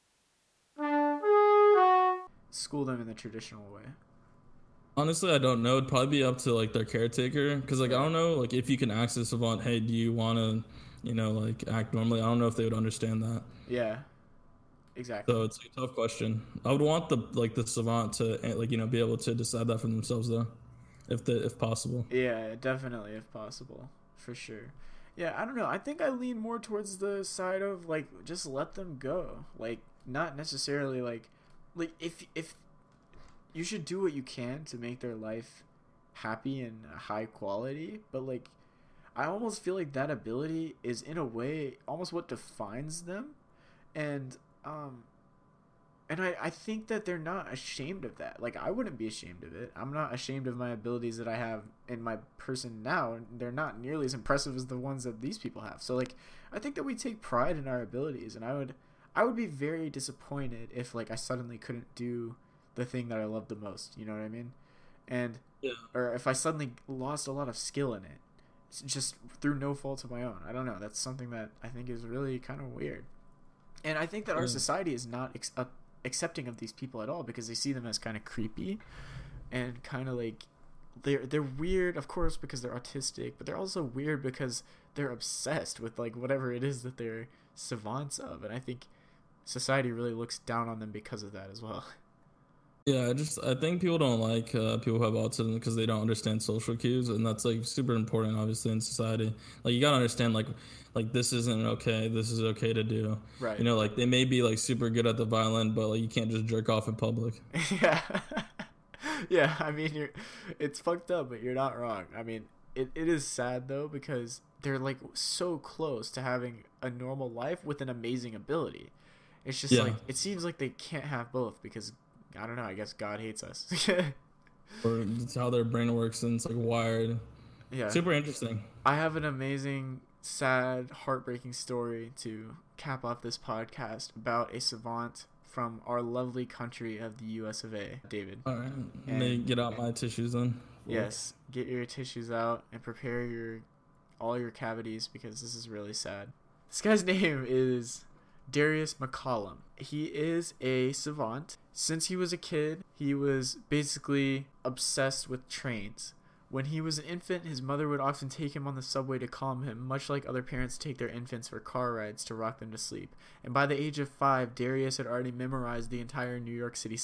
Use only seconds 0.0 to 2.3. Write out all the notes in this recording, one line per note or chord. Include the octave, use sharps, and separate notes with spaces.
D4
G#4
F#4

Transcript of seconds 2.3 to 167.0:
school them in the traditional way? Honestly, I don't know. It'd probably be up to like their caretaker, because like I don't know, like if you can access savant, hey, do you want to, you know, like act normally? I don't know if they would understand that. Yeah. Exactly. So it's a tough question. I would want the like the savant to eh, like you know be able to decide that for themselves though, if the if possible. Yeah, definitely, if possible, for sure. Yeah, I don't know. I think I lean more towards the side of like just let them go. Like not necessarily like like if if you should do what you can to make their life happy and high quality, but like I almost feel like that ability is in a way almost what defines them. And um and I, I think that they're not ashamed of that. Like I wouldn't be ashamed of it. I'm not ashamed of my abilities that I have in my person now. And they're not nearly as impressive as the ones that these people have. So like I think that we take pride in our abilities and I would I would be very disappointed if like I suddenly couldn't do the thing that I love the most. You know what I mean? And Yeah. or if I suddenly lost a lot of skill in it, just through no fault of my own. I don't know. That's something that I think is really kind of weird. And I think that our Yeah. society is not ex- uh, accepting of these people at all because they see them as kind of creepy and kind of like they're they're weird, of course, because they're autistic, but they're also weird because they're obsessed with like whatever it is that they're savants of, and I think society really looks down on them because of that as well. Yeah, I just I think people don't like uh, people who have autism because they don't understand social cues, and that's like super important, obviously, in society. Like you gotta understand, like like this isn't okay. This is okay to do. Right. You know, like they may be like super good at the violin, but like you can't just jerk off in public. yeah yeah i mean you're it's fucked up but you're not wrong i mean it, it is sad though because they're like so close to having a normal life with an amazing ability it's just Yeah. like it seems like they can't have both because i don't know i guess god hates us Or it's how their brain works and it's like wired. yeah Super interesting. i have an amazing sad heartbreaking story to cap off this podcast about a savant from our lovely country of the us of a david All right, let me get out my tissues then. Yes, get your tissues out and prepare your all your cavities because this is really sad. This guy's name is Darius McCollum. He is a savant. Since he was a kid, he was basically obsessed with trains. When he was an infant, his mother would often take him on the subway to calm him, much like other parents take their infants for car rides to rock them to sleep. And by the age of five, Darius had already memorized the entire New York City